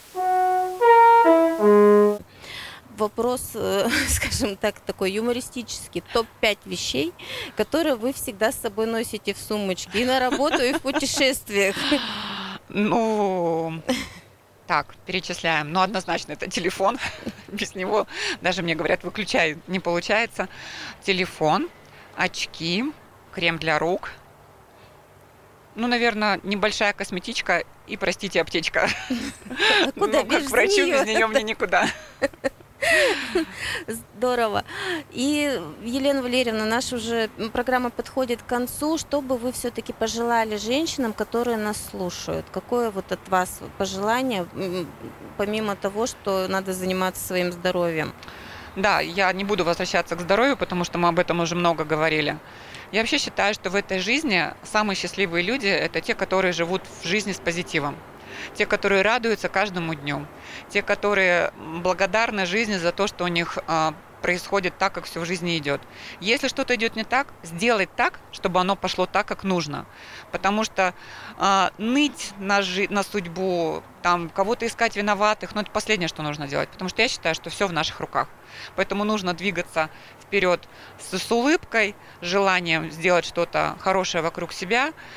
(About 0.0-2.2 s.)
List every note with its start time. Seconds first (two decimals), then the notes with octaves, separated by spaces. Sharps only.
0.16 F#4
0.81 A#4
1.25 E4
1.59 G#3